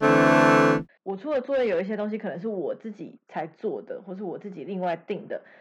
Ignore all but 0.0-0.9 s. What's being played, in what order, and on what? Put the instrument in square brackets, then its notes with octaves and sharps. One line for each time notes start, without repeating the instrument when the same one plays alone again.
[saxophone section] D3 E3 A3 C4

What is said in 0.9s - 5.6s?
我出的作业有一些东西可能是我自己才做的，或是我自己另外定的，